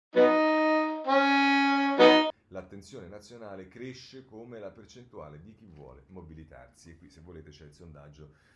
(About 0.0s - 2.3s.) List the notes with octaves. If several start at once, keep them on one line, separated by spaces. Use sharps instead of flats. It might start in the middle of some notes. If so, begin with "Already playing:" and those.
F#3 B3 D#4
C#4
F#3 B3 D#4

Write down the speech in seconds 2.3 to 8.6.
l'attenzione nazionale cresce come la percentuale di chi vuole mobilitarsi. E qui se volete c'è il sondaggio